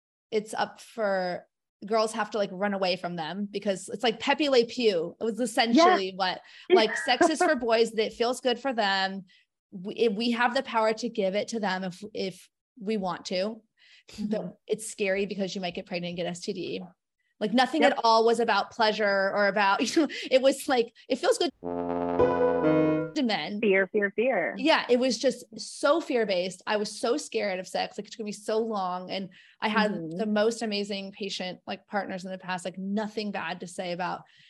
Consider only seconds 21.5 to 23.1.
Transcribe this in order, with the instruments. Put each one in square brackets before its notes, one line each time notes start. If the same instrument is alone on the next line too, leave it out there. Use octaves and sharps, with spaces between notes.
[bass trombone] F2
[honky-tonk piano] B4
[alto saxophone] D#3